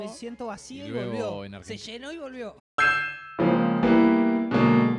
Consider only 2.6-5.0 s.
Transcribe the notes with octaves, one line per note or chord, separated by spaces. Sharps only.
E6 G6 G#6 C7 D#7 E7
C#3 F3 G#3 A#3 C4
E3 G3 A#3 B3
B2 D3 F#3 G#3 A#3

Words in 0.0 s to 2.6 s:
Me siento vacío y volvió. en Se llenó y volvió.